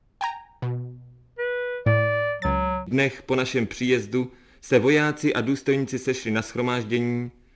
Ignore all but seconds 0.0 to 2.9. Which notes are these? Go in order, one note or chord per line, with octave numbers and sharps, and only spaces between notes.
G5 G#5 A#5
B2
B4
A2 D5
C#2 F#3 A6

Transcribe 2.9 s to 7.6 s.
dnech po našem příjezdu se vojáci a důstojníci sešli na schromáždění,